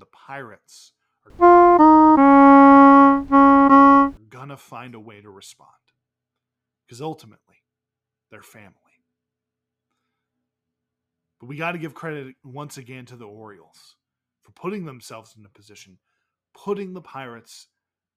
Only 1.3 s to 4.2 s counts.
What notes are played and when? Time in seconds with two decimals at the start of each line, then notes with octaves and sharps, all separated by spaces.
1.41 F4
1.79 D#4
2.17 C#4
3.31 C#4
3.69 C#4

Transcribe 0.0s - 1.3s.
the Pirates are